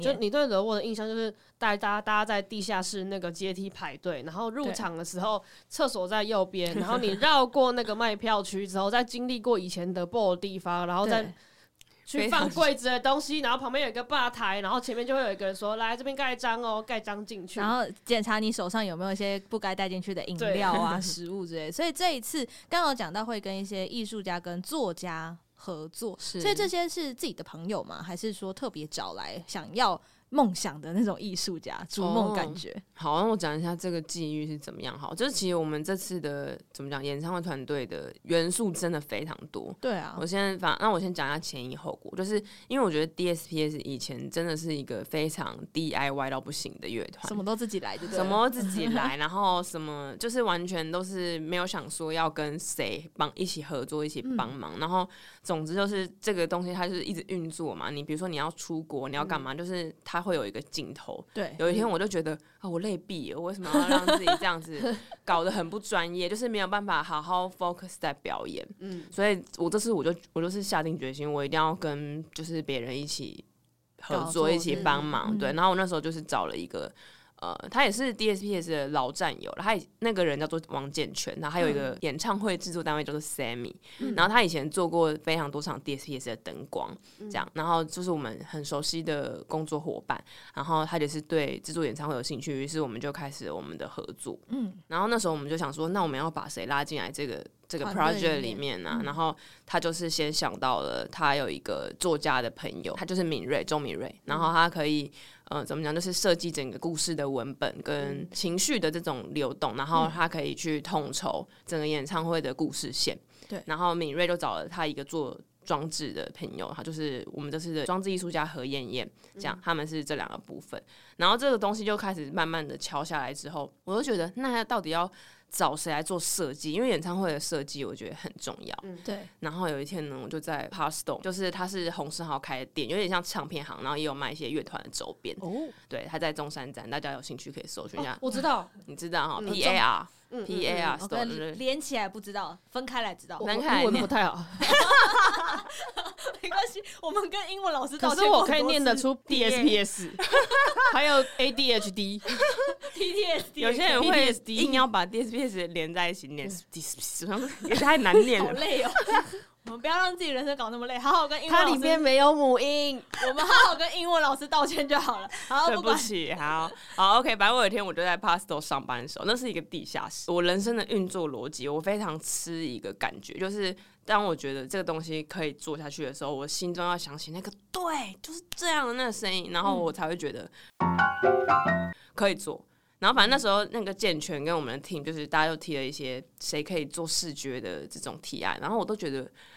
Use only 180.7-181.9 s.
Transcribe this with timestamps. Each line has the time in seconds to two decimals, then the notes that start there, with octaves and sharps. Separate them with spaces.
180.80 F2 A5 A#5 C#6
180.98 G5 G#5 C6 C#6 F6 F#6
181.23 F#4 G4 C5 F5 F#5
181.48 F5 G5 C6 D6 E6 F6
181.65 F2 E5 A#6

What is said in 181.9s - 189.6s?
可以做。然后反正那时候那个健全跟我们的 team，就是大家又提了一些谁可以做视觉的这种提案，然后我都觉得。